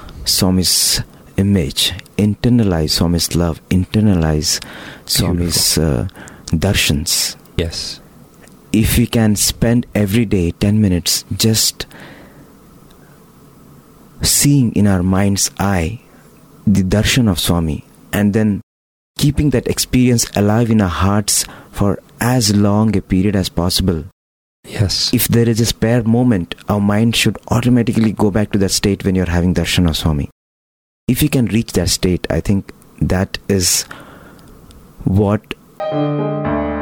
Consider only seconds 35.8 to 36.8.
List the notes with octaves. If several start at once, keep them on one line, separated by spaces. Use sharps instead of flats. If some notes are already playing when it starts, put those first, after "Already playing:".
Already playing: D#5 G5
D3
G#3
D2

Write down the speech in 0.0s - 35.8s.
Swami's image, internalize Swami's love, internalize Swami's uh, darshans. Yes. If we can spend every day 10 minutes just seeing in our mind's eye the darshan of Swami and then keeping that experience alive in our hearts for as long a period as possible. Yes. If there is a spare moment, our mind should automatically go back to that state when you're having darshan of Swami. If you can reach that state, I think that is what